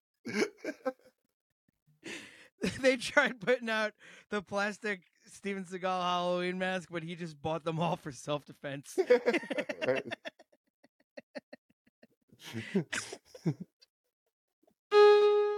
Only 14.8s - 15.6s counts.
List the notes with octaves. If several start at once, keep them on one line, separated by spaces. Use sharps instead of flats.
G#4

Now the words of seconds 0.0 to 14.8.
they tried putting out the plastic Steven Seagal Halloween mask, but he just bought them all for self defense. Right.